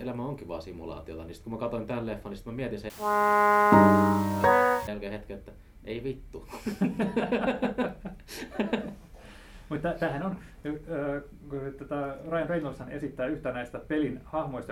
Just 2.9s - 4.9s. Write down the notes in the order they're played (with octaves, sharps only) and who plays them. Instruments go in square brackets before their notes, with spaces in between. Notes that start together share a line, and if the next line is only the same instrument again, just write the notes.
[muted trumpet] G#3
[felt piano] G2 D#4 A#5
[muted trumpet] B3 [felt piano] C#5 A#5 G#6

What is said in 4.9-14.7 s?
jälkeen hetken, että ei vittu. Mutta tämähän on, kun tätä Ryan Reynoldshan esittää yhtä näistä pelin hahmoista,